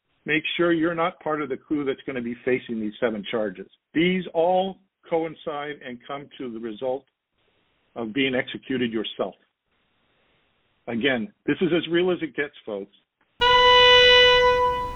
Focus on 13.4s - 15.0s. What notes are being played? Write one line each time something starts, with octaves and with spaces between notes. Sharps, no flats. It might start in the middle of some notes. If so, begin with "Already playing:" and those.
B4